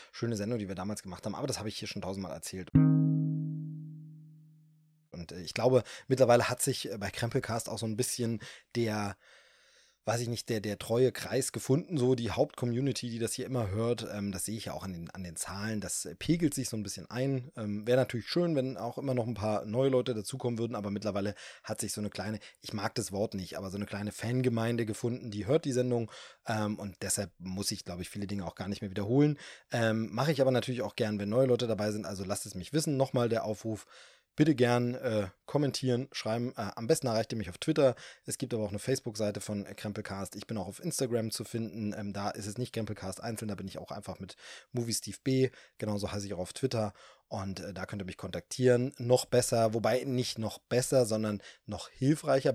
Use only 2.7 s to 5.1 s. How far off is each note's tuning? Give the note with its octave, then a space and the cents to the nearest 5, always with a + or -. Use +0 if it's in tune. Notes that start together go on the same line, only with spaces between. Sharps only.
D#3 +0 C4 +30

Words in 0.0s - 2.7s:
Schöne Sendung, die wir damals gemacht haben. Aber das habe ich hier schon tausendmal erzählt.